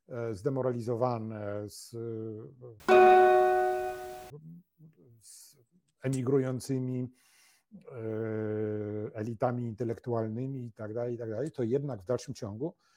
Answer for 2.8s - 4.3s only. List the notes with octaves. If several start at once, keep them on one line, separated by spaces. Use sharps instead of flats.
F#4 D#5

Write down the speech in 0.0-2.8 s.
zdemoralizowane, z,